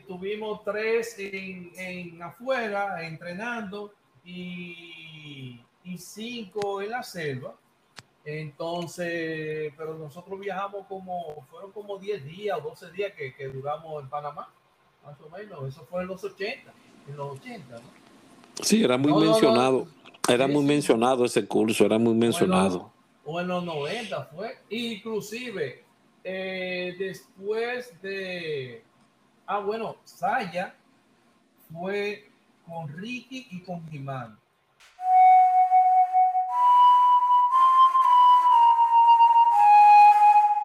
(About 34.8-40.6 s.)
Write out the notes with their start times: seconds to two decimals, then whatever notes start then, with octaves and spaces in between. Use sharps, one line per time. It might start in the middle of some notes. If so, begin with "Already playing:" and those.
34.99 F#5
36.50 B5
37.51 C6
38.01 C6
38.04 B5
38.51 A#5
39.52 G#5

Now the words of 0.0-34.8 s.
tuvimos tres en, afuera entrenando y, cinco en la selva. Entonces, pero nosotros viajamos como, fueron como 10 días o 12 días que, duramos en Panamá, más o menos. Eso fue en los 80, en los 80, ¿no? Sí, era muy mencionado. era muy mencionado ese curso, era muy mencionado. O en los 90 fue. Inclusive, eh, después de. Ah, bueno, Saya fue con Ricky y con Jimán.